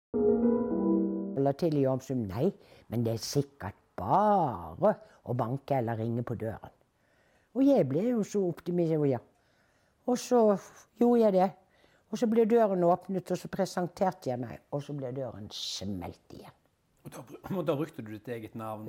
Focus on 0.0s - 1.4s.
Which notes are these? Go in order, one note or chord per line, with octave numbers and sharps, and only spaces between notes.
A#3 G#4
A#4
A#3 B4
B4
G3 E4